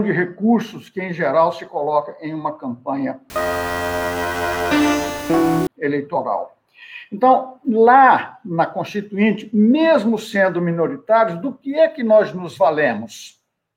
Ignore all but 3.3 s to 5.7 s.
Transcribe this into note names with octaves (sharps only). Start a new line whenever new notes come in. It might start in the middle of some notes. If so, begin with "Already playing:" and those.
F2 D#5
D4
E3 F#4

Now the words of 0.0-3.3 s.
de recursos que, em geral, se coloca em uma campanha